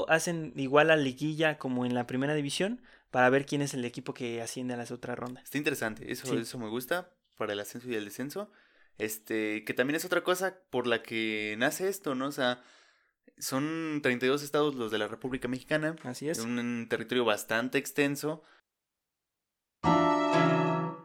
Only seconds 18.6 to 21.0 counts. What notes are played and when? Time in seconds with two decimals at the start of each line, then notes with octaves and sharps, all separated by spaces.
19.84 D4 F4 F#4 E5 A5 A#5 D6
20.33 C#3 E3 F#3